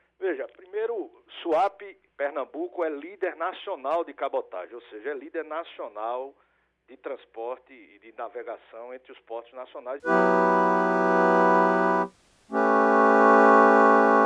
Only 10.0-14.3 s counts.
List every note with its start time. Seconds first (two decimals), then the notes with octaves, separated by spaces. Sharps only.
10.05 F#3 B3 E4 G4 B4
12.51 A3 C#4 G4 B4